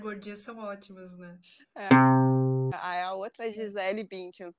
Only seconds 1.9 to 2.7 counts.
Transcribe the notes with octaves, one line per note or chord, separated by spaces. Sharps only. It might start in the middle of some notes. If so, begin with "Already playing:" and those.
C3